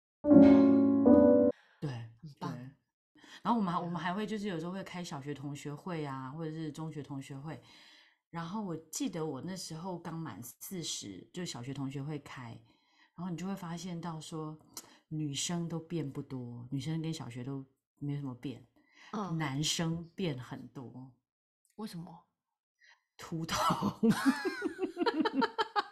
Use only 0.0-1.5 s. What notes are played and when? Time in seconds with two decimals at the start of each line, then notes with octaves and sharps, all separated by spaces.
0.24 D4
0.30 A2 F#3 C#4 F4
1.05 B3 D4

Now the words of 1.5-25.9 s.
对，很棒。然后我们还我们还会就是有时候会开小学同学会啊，或者是中学同学会。然后我记得我那时候刚满四十，就小学同学会开，然后你就会发现到说，女生都变不多，女生跟小学都。没什么变，男生变很多，为什么？秃头，